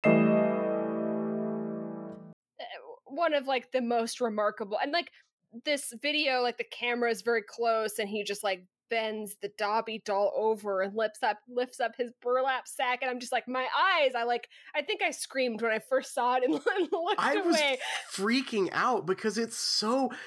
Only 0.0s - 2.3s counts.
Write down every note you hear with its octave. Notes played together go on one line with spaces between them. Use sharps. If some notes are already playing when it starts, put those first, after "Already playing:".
E3 G3 A3 D#5 C7 E7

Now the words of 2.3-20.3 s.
uh, one of like the most remarkable and like this video like the camera is very close and he just like bends the Dobby doll over and lifts up lifts up his burlap sack and I'm just like my eyes I like I think I screamed when I first saw it and, looked I was away freaking out because it's so